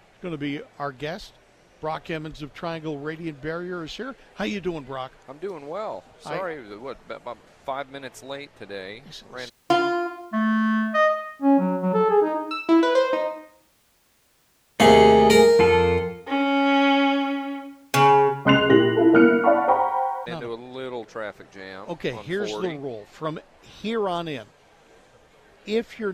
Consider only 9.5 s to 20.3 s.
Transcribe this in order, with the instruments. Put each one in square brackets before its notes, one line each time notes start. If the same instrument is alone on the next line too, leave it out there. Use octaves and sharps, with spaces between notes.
[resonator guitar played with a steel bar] F4
[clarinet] A3
D#5
[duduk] C#4
F#3
F#3
A4
G#4
D#4
[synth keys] E6
E4
B4
C5
D#4
[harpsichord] D#2 C3 F5 [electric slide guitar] A3 G#4
[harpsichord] A#4 A#5
[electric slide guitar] F2 F4 A4
[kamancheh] C#4
[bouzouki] C#3
[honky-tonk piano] C#2 D#5 C6 F#6 C7 F7
A#2 E4 G4 A#6 F#7
E4 F4 A4
G1 A#3 E4 F6 F#6 C#7
D5 F5 F#5 A5 B5 C#6
C5 F#5 G5 A#5 B5 C#6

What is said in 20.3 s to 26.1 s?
into a- a little traffic jam. Okay, here's 40. the rule. From here on in, if you're